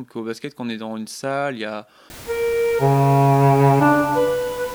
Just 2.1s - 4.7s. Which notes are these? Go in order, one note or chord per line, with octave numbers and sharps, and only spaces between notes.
A#4
C#3
D4
B4